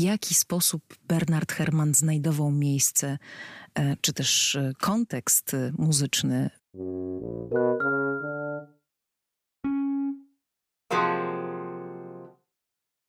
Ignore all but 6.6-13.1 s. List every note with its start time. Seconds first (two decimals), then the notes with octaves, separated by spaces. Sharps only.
6.75 F#2
7.20 A#1
7.52 B2 A#4 F#6
7.80 C#3 F6
8.21 D3
9.64 C#4
10.90 C3 F3 F#3 G#3 A#3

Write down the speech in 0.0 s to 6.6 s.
jaki sposób Bernard Herrmann znajdował miejsce, czy też kontekst muzyczny